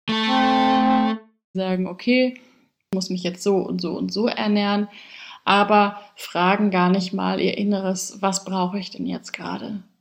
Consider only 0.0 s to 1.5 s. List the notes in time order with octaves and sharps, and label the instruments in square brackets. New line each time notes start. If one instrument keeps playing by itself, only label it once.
[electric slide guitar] A3 A4
[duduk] C4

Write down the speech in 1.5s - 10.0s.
sagen, okay, ich muss mich jetzt so und so und so ernähren, aber fragen gar nicht mal ihr Inneres, was brauche ich denn jetzt gerade?